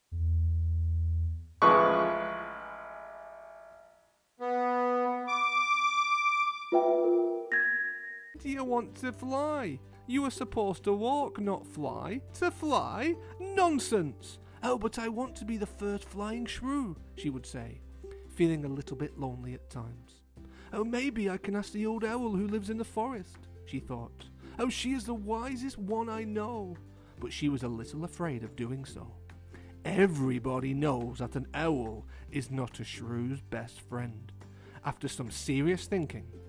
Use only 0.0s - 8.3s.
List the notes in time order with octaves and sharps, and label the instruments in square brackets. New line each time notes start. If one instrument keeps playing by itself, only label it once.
[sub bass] E2
[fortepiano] A1 F3 G#3 B4 C#6
[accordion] B3
D6
[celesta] F4 B4 E5 G5
A#4
G#6 A#6